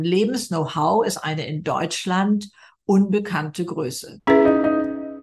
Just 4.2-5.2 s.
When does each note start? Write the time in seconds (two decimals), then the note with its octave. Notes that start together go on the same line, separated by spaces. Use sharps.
4.27 C#4 E4 G#4 B4
4.45 D#4
4.64 D#4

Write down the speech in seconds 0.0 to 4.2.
Lebens-Know-how ist eine in Deutschland unbekannte Größe.